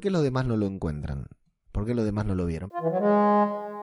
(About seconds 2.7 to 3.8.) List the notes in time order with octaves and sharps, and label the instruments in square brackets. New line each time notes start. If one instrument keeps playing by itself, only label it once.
[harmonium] F4
E3
F#3
G#3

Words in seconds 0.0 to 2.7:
qué los demás no lo encuentran? ¿Por qué los demás no lo vieron?